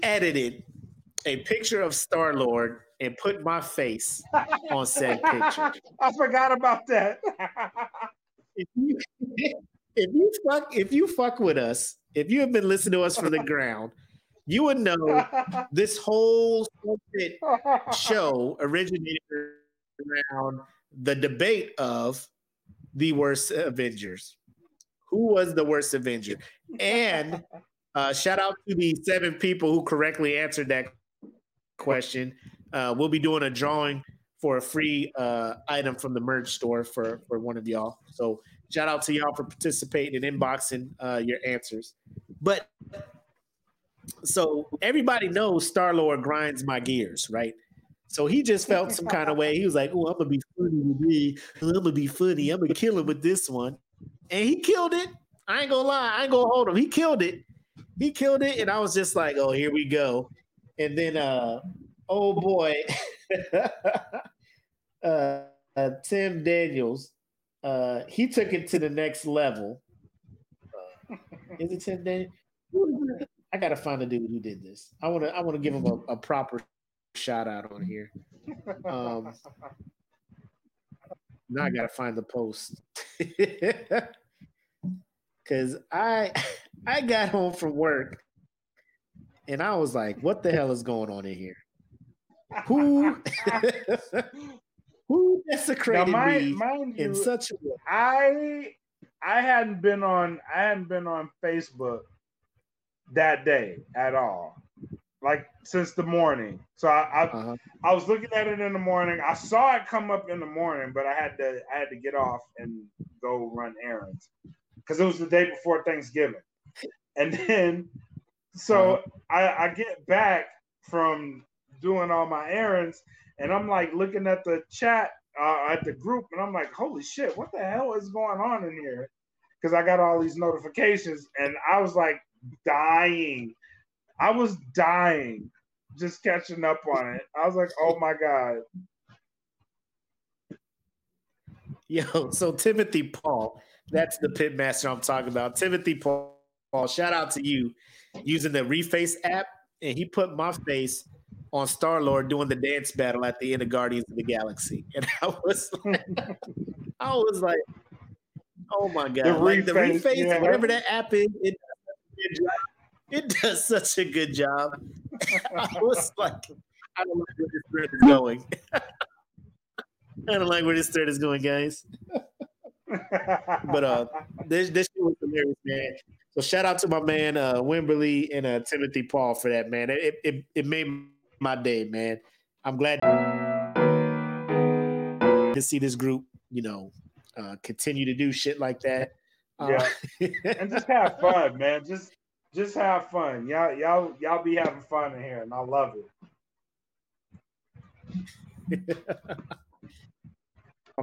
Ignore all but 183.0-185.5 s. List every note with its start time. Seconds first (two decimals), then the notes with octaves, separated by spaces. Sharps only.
183.02 B2 F#3 A#3 E5
183.76 D#3 F#3 A#3 B4
184.48 D#3 G#3 B3
185.21 A#2 F#3 A#3 B4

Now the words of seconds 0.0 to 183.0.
edited a picture of Star Lord and put my face on said picture. I forgot about that. if, you, if you fuck if you fuck with us, if you have been listening to us from the ground, you would know this whole show originated around the debate of the worst Avengers. Who was the worst Avenger? And uh, shout out to the seven people who correctly answered that question. Uh, we'll be doing a drawing for a free uh, item from the merch store for, for one of y'all. So shout out to y'all for participating and inboxing uh, your answers. But so everybody knows Star Lord grinds my gears, right? So he just felt some kind of way. He was like, "Oh, I'm gonna be funny with me. I'm gonna be funny. I'm gonna kill him with this one," and he killed it. I ain't gonna lie. I ain't gonna hold him. He killed it. He killed it, and I was just like, "Oh, here we go." And then, uh, oh boy, uh, uh, Tim Daniels, uh, he took it to the next level. Uh, is it Tim Daniels? I gotta find the dude who did this. I wanna, I wanna give him a, a proper shout out on here. Um, now I gotta find the post because I I got home from work and I was like, "What the hell is going on in here? Who who desecrated now, mind, me mind in such a way?" I I hadn't been on I hadn't been on Facebook that day at all like since the morning. So I I, uh-huh. I, was looking at it in the morning. I saw it come up in the morning, but I had to I had to get off and go run errands because it was the day before Thanksgiving. And then so. I, I get back from doing all my errands and I'm like looking at the chat uh, at the group and I'm like, holy shit, what the hell is going on in here? Because I got all these notifications and I was like dying I was dying just catching up on it. I was like, oh my God. Yo, so Timothy Paul, that's the pitmaster I'm talking about. Timothy Paul, shout out to you using the Reface app, and he put my face on Star Lord doing the dance battle at the end of Guardians of the Galaxy, and I was like, I was like, oh my god, the like Reface, the Reface, yeah. whatever that app is, it, it does such a good job. I was like, I don't like where this thread is going. I don't like where this thread is going, guys. But uh, this this shit was hilarious, man. So shout out to my man uh, Wimberly and uh, Timothy Paul for that, man. It, it it made my day, man. I'm glad